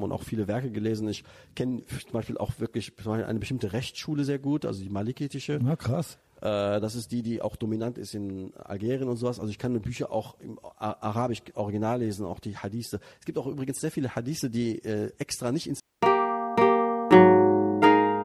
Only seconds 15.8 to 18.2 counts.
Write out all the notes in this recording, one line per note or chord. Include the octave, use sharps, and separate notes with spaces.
A#3 G4
A#3 G4
G#2 F#3
D#4 G#4 A#4 F5